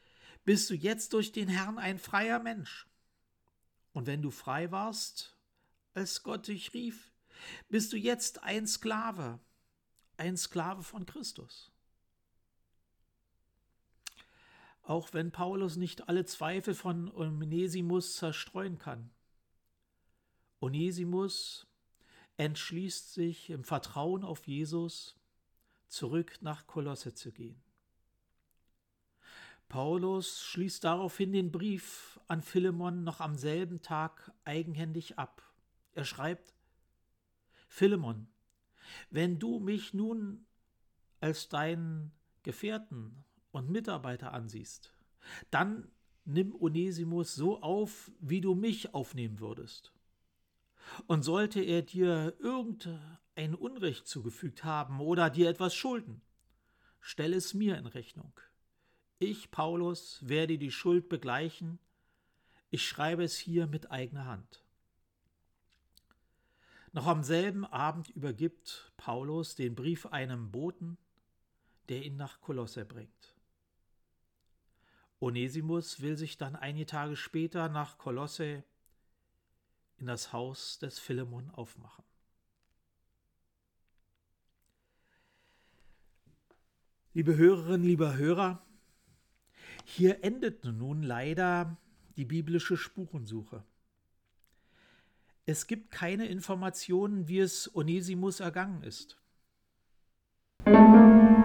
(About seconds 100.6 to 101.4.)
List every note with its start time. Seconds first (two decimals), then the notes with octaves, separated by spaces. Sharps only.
100.66 G#3
100.74 A3
100.94 A#3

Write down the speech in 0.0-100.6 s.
bist du jetzt durch den Herrn ein freier Mensch. Und wenn du frei warst, als Gott dich rief, bist du jetzt ein Sklave, ein Sklave von Christus. Auch wenn Paulus nicht alle Zweifel von Onesimus zerstreuen kann. Onesimus entschließt sich im Vertrauen auf Jesus zurück nach Kolosse zu gehen. Paulus schließt daraufhin den Brief an Philemon noch am selben Tag eigenhändig ab. Er schreibt Philemon, wenn du mich nun als deinen Gefährten und Mitarbeiter ansiehst, dann nimm Onesimus so auf, wie du mich aufnehmen würdest. Und sollte er dir irgendein Unrecht zugefügt haben oder dir etwas schulden, stell es mir in Rechnung. Ich, Paulus, werde die Schuld begleichen. Ich schreibe es hier mit eigener Hand. Noch am selben Abend übergibt Paulus den Brief einem Boten, der ihn nach Kolosse bringt. Onesimus will sich dann einige Tage später nach Kolosse in das Haus des Philemon aufmachen. Liebe Hörerinnen, lieber Hörer, hier endet nun leider die biblische Spurensuche. Es gibt keine Informationen, wie es Onesimus ergangen ist.